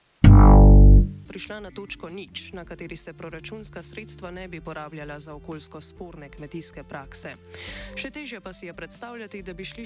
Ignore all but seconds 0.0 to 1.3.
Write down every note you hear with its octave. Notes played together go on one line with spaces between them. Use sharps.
G1